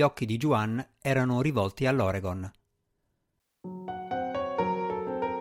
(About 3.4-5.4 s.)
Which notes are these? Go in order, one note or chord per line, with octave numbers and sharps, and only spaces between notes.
F#3
F#5
C4 F#5
C#5
F#3 A#4
A4
C4
A#4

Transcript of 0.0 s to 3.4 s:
occhi di Juan erano rivolti all'Oregon.